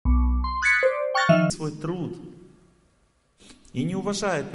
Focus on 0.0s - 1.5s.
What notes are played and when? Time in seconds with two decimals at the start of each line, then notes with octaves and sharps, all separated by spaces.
0.05 B1
0.44 C6
0.62 D#6 F#6 G#6 A6 B6 C#7
0.83 C5 D5
1.14 G5 C#6 F6 F#6 A6 A#6
1.29 D#3 F3 E5 F6